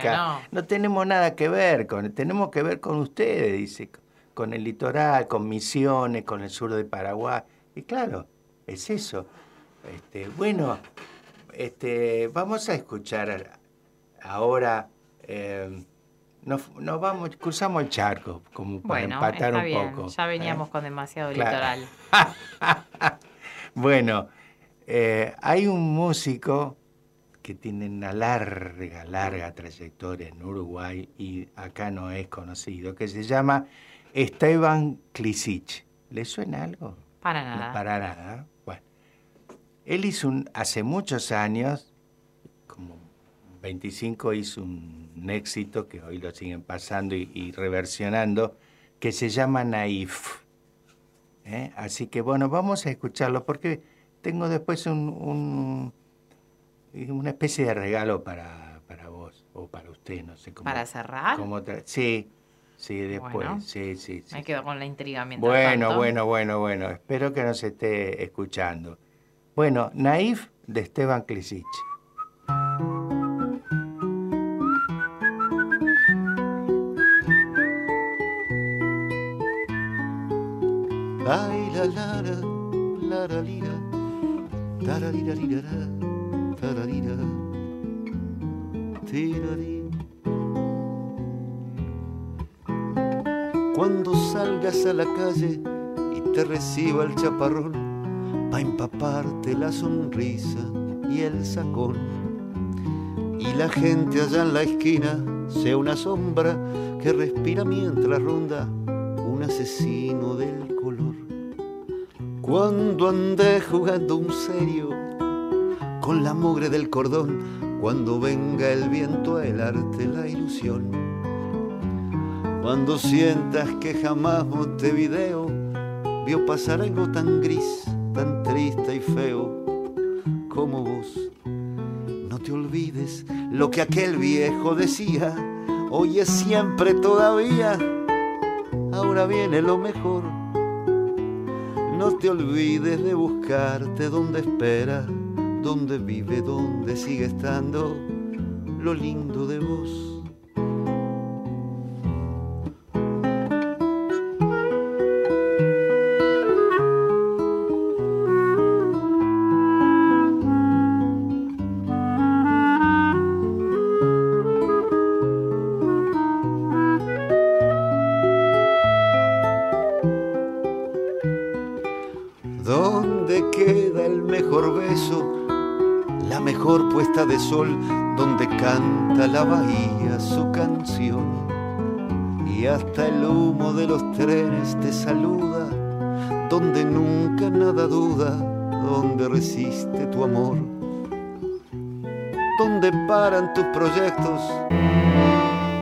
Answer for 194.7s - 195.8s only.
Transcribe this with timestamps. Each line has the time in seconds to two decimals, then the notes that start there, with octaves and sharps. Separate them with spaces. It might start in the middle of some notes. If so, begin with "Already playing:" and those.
Already playing: F2 E3
195.11 D4